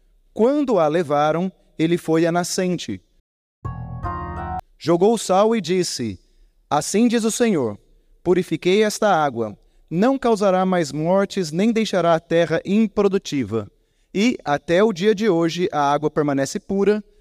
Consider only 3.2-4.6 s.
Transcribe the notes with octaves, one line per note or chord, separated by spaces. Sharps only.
E1 A#2 C#5
F1 D2 D#4 F4 A#5
E5 F#5 G5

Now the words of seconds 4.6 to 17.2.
jogou o sal e disse: Assim diz o Senhor: Purifiquei esta água, não causará mais mortes, nem deixará a terra improdutiva. E até o dia de hoje a água permanece pura,